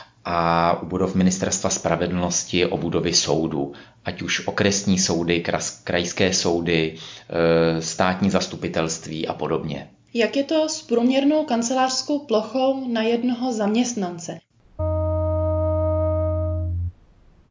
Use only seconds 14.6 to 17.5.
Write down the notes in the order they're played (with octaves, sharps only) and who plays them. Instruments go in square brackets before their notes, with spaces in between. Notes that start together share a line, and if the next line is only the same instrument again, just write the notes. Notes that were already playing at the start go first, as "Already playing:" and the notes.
[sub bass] F2 [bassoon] D#4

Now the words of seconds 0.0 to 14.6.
a u budov Ministerstva spravedlnosti o budovy soudu, ať už okresní soudy, krajské soudy, e, státní zastupitelství a podobně. Jak je to s průměrnou kancelářskou plochou na jednoho zaměstnance?